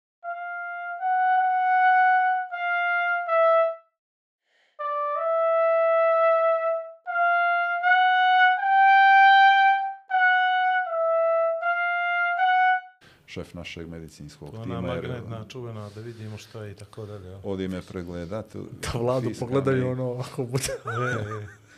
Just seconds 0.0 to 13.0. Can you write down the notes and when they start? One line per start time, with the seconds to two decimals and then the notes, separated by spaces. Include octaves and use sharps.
0.24 F5
1.00 F#5
1.38 F#5
2.52 F5
3.28 E5
4.79 D5
5.17 E5
7.07 F5
7.83 F#5
8.58 G5
10.11 F#5
10.86 E5
11.62 F5
12.38 F#5